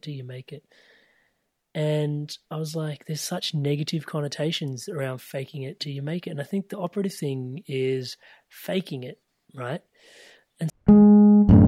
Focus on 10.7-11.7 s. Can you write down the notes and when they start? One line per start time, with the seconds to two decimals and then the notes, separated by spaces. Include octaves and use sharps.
10.88 G#3
11.49 F#2 A2 D3